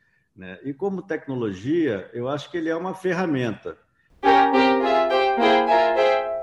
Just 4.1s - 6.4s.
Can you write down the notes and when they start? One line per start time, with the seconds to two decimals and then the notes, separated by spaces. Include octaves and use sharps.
4.23 C#4 G4 A#4
4.52 C4 G4 A#4
4.80 F4 G#4 E5
5.09 G4 C5 G5
5.38 A#3 E4 G#4 C5 G5
5.67 F4 A#4 E5 G#5
5.96 G#4 C5 E5 G5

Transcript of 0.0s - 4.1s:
Né? E como tecnologia, eu acho que ele é uma ferramenta.